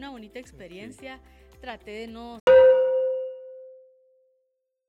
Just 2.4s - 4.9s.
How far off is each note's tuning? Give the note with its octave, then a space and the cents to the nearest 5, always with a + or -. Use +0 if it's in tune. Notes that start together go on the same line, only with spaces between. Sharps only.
C5 -15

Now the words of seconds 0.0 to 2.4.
una bonita experiencia. Traté de no